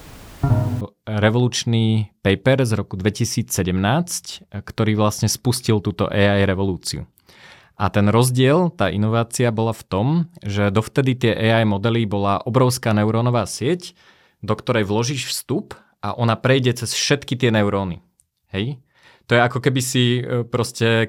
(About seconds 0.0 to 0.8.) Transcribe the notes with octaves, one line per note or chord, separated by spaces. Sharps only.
C#3
G#2 B2